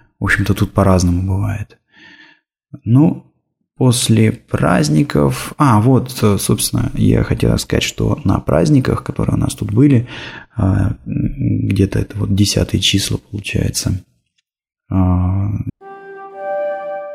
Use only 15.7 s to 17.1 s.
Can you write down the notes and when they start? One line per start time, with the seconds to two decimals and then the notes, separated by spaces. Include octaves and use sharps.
15.83 G4
16.34 D5 G5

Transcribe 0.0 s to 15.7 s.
В общем-то, тут по-разному бывает. Ну, после праздников... А, вот, собственно, я хотел сказать, что на праздниках, которые у нас тут были, а, где-то это вот 10 числа, получается, а,